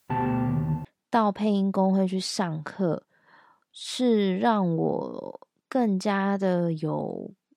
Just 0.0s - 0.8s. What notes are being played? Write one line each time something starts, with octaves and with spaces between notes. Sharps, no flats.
D2 B2 G4 A5
D#2